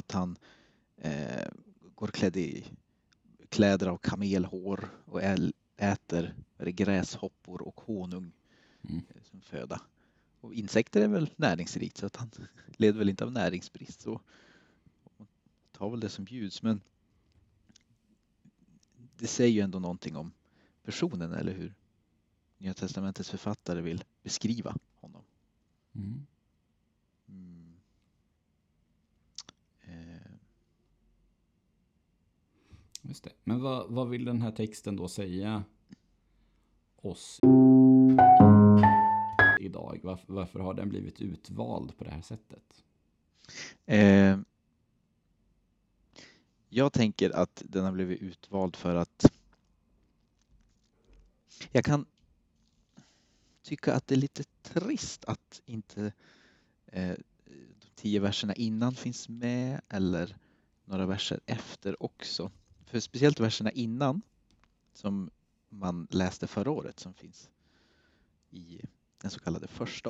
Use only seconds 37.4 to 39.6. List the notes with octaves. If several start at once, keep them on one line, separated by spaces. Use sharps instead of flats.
C3
F#5
G#2
A5
G#6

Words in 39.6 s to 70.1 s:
idag? Varför, varför har den blivit utvald på det här sättet? Eh, jag tänker att den har blivit utvald för att jag kan tycka att det är lite trist att inte eh, de tio verserna innan finns med eller några verser efter också. För speciellt verserna innan som man läste förra året som finns i den så kallade första